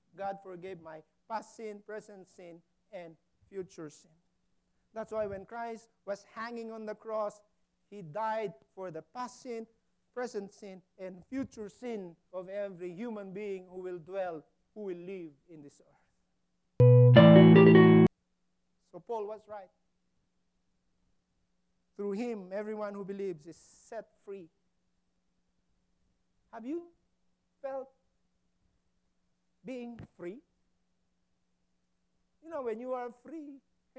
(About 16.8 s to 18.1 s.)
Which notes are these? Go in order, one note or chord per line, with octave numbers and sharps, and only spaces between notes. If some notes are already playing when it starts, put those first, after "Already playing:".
Already playing: B2 B4
A2 E3 D5
F#4
G4
G4
F#4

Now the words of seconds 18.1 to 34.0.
So Paul was right. Through him, everyone who believes is set free. Have you felt being free? You know, when you are free,